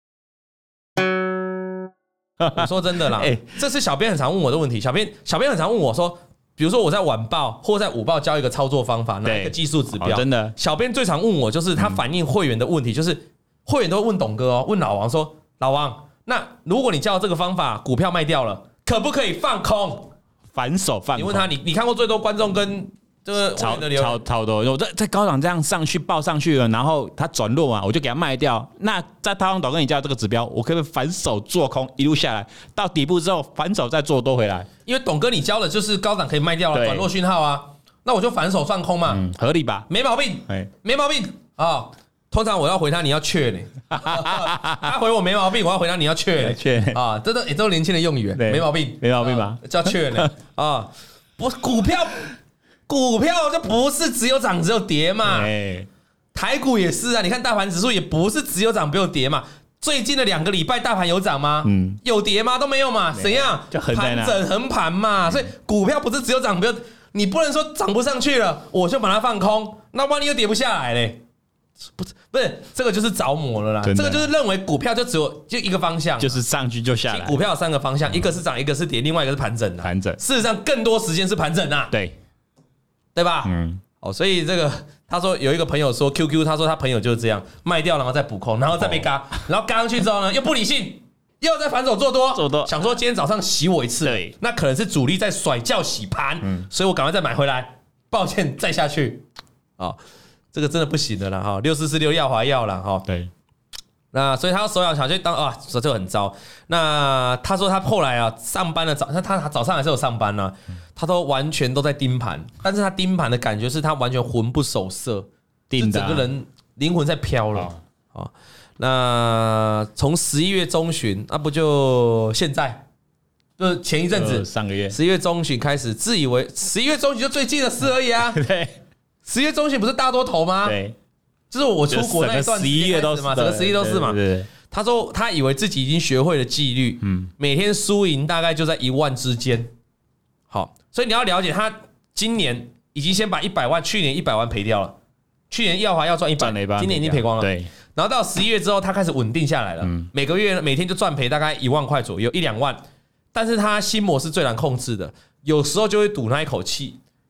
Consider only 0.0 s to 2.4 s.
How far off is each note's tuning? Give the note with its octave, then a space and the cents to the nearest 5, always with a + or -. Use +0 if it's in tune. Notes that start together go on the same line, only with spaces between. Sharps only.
F#3 +15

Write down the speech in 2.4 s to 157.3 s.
我说真的啦，这是小编很常问我的问题。小编，小编很常问我说，比如说我在晚报或在午报教一个操作方法，哪一个技术指标？真的，小编最常问我就是他反映会员的问题，就是会员都会问董哥哦，问老王说，老王，那如果你教这个方法，股票卖掉了，可不可以放空？反手放，你问他，你你看过最多观众跟这个超超超多，我在在高档这样上去报上去了，然后它转弱嘛，我就给它卖掉。那在套用董哥你教这个指标，我可不可以反手做空一路下来到底部之后反手再做多回来？因为董哥你教的就是高档可以卖掉了，转弱讯号啊，那我就反手放空嘛，嗯，合理吧？没毛病，哎，没毛病啊。通常我要回他，你要确呢？他回我没毛病，我要回他，你要确呢？确啊，这都也都是年轻的用语，没毛病，没毛病吧？叫确呢？啊，不，股票，股票就不是只有涨只有跌嘛。台股也是啊，你看大盘指数也不是只有涨没有跌嘛，最近的两个礼拜大盘有涨吗？嗯，有跌吗？都没有嘛？怎样？就横盘整横盘嘛。所以股票不是只有涨，不要你不能说涨不上去了，我就把它放空。那万一又跌不下来嘞？不是不是，这个就是着魔了啦。这个就是认为股票就只有就一个方向，就是上去就下来。股票有三个方向，一个是涨，一个是跌，另外一个是盘整。盘整。事实上，更多时间是盘整啊。对，对吧？嗯。哦，所以这个 他说有一个朋友说 QQ，他说他朋友就是这样卖掉，然后再补空，然后再被嘎，然后嘎上去之后呢，又不理性，又在反手做多，做多，想说今天早上洗我一次，对，那可能是主力在甩轿洗盘，嗯，所以我赶快再买回来，抱歉再下去，啊，这个真的不行的了哈，六四四六耀华要了哈，对。那所以他手痒小就当啊，说这就很糟。那他说他后来啊上班的早，那他早上还是有上班呢、啊。他都完全都在盯盘，但是他盯盘的感觉是他完全魂不守舍，就整个人灵魂在飘了啊。那从十一月中旬，那不就现在，就是前一阵子上个月十一月中旬开始，自以为十一月中旬就最近的事而已啊。对，十一月中旬不是大多头吗？对。就是我出国那段十一月都是嘛，整个十一都是嘛。他说他以为自己已经学会了纪律，嗯，每天输赢大概就在一万之间。好，所以你要了解，他今年已经先把一百万，去年一百万赔掉了。去年耀华要赚一百，今年已经赔光了。对，然后到十一月之后，他开始稳定下来了，每个月每天就赚赔大概一万块左右，一两万。但是他心魔是最难控制的，有时候就会赌那一口气，